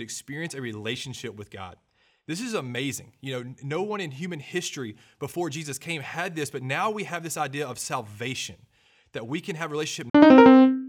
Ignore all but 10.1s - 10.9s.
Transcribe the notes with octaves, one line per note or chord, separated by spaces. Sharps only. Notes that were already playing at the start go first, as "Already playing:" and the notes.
D4
D#4
C4
A#4
C4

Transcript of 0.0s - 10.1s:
experience a relationship with God. This is amazing. You know, no one in human history before Jesus came had this, but now we have this idea of salvation that we can have relationship